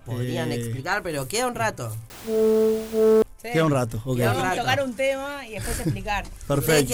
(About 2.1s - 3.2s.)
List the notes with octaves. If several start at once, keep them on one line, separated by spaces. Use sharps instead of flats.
A3
A3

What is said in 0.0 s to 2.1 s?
Podrían Eh. explicar, pero queda un rato.